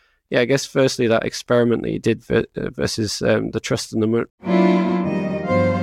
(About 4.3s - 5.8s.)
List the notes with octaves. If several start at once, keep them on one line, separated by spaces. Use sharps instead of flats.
F#3 A#3 B3 D4 E4 F4
F2 D#3 F#3 G3 D#5
G2 F3 F#3 B3 C5 F5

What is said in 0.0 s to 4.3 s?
yeah i guess firstly that experiment that you did versus um, the trust and the